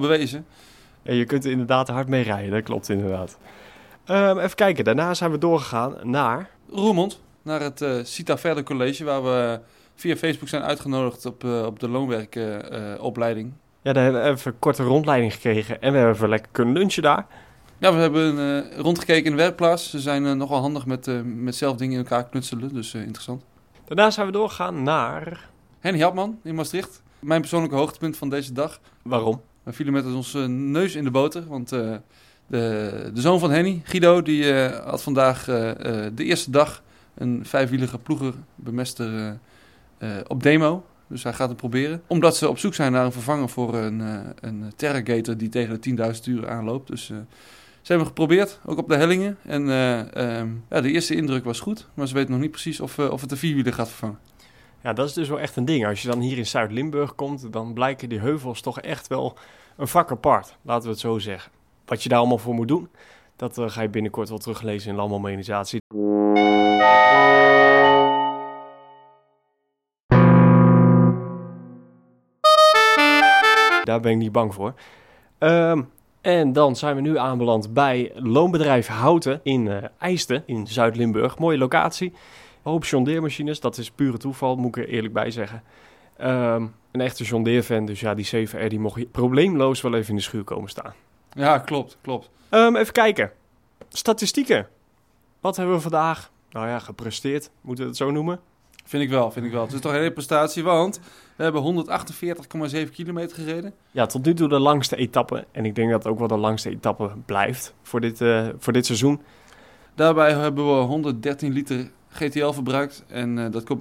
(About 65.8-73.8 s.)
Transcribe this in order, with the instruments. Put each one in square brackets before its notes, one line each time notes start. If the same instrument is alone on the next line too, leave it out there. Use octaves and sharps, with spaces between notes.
[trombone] G#2
[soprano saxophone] F#5
[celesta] C5 A5 [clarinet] D#5
[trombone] C#3 [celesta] F5 G#5 B5
[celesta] A5 F#7
[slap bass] B2 F3
[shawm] D#5
D#5
A4
D4
G5
A4
A4
F4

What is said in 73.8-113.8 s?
Daar ben ik niet bang voor. Ehm, en dan zijn we nu aanbeland bij loonbedrijf Houten in IJsten in Zuid-Limburg. Mooie locatie. Een hoop jondeermachines, dat is pure toeval, moet ik er eerlijk bij zeggen. Ehm, een echte jondeerfan, dus ja, die 7R die mocht probleemloos wel even in de schuur komen staan. Ja, klopt, klopt. Ehm, even kijken. Statistieken. Wat hebben we vandaag, nou ja, gepresteerd, moeten we het zo noemen? Vind ik wel, vind ik wel. Het is toch een hele prestatie, want we hebben 148,7 kilometer gereden. Ja, tot nu toe de langste etappe. En ik denk dat het ook wel de langste etappe blijft voor dit, eh, voor dit seizoen. Daarbij hebben we 113 liter GTL verbruikt en eh, dat komt